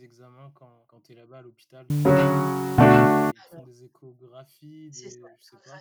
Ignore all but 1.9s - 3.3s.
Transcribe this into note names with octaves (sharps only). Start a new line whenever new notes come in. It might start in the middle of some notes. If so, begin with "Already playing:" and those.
Already playing: D3
C#3 F#3 C#4 F#4
B2 D3 A3 D4 F#4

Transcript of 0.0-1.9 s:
examens quand quand tu es là-bas à l'hôpital?